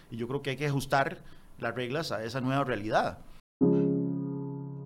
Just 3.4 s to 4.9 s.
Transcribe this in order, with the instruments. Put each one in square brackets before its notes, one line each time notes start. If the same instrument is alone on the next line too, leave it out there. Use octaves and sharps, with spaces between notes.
[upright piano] C#3 F3 G#3